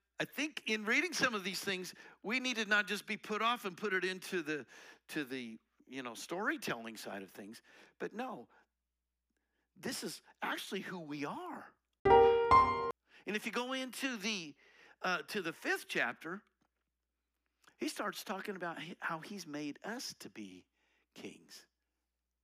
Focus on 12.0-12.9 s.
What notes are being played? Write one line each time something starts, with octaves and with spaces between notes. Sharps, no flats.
G4
A#4
C6